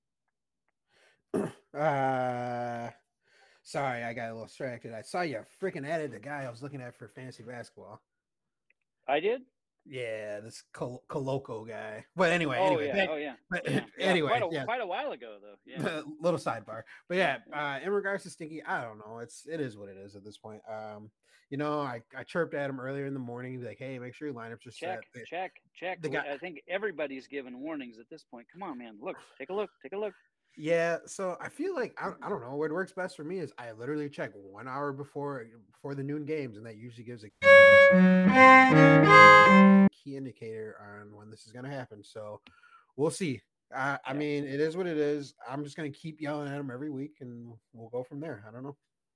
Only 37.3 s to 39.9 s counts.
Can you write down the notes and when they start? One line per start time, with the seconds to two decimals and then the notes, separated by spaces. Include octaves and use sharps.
37.44 C#5
37.92 F#3
38.31 C4 C5
38.73 D#3 C#4
39.07 G#4 C5
39.50 G3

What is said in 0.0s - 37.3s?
Uh, sorry, I got a little distracted. I saw you freaking added the guy I was looking at for fantasy basketball. I did. Yeah, this Col- Koloko guy. But anyway, oh anyway, yeah, oh yeah. but yeah. Anyway, quite a, yeah. quite a while ago though. Yeah. little sidebar but yeah uh in regards to stinky i don't know it's it is what it is at this point um you know i i chirped at him earlier in the morning be like hey make sure your lineups are check, set check, check. guy- I think everybody's given warnings at this point. Come on, man. Look, take a look, take a look. Yeah so i feel like I, I don't know what works best for me is i literally check one hour before before the noon games and that usually gives a